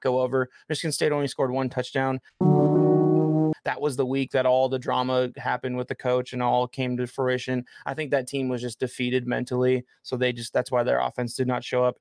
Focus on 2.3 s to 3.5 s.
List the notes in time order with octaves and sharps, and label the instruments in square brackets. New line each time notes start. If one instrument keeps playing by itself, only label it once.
[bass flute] D#3 [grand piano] F#3
[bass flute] D3
[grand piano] D4
[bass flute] D#3
[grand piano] F#4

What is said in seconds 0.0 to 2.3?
go over, Michigan State only scored one touchdown.